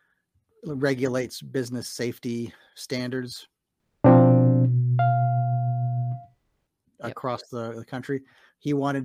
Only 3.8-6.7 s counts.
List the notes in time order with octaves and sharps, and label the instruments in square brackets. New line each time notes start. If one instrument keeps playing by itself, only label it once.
[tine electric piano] B2 [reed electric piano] F3 C4 D4
[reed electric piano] F5